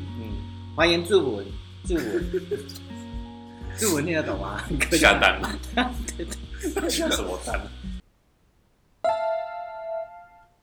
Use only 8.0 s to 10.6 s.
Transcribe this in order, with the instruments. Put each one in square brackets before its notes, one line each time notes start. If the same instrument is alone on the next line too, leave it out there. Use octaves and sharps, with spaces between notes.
[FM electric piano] E5 [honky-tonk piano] F5 A5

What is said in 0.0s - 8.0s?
嗯，欢迎祝文，祝文，祝文听得懂吗？下单。了，对对，下什么单？